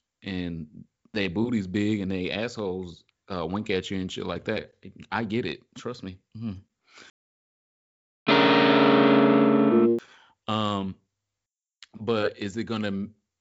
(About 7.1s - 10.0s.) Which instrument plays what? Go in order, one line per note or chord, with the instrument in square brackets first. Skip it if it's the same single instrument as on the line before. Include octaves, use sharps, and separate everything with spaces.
[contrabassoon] C#3 [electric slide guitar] A3 D4 A#4
[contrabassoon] A#2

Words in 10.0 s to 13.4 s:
Um, but is it gonna,